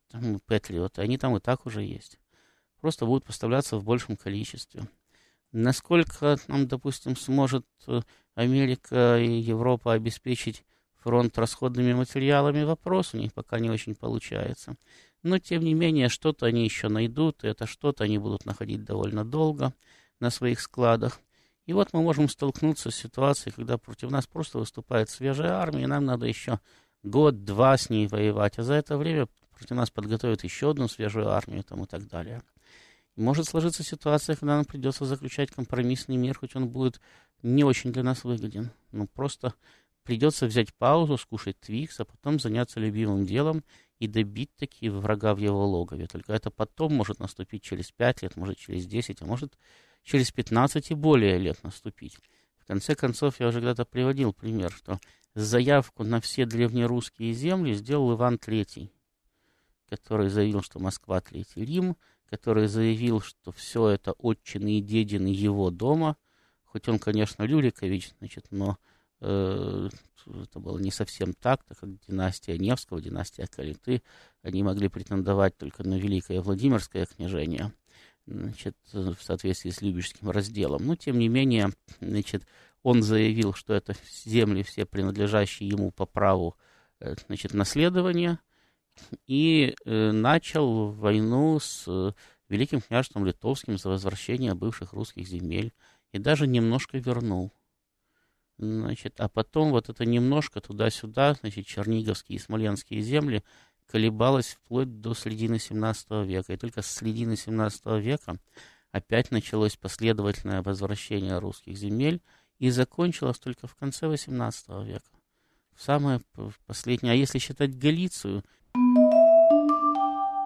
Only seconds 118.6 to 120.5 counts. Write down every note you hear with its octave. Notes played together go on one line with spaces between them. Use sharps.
B3
D#5
E5
D4
D6
G5